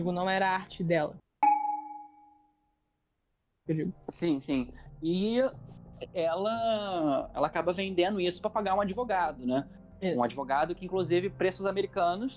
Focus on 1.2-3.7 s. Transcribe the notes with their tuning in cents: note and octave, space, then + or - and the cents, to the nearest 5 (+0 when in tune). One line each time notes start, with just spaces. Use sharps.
D#4 -45 G#5 +0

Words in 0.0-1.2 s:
digo, não era arte dela,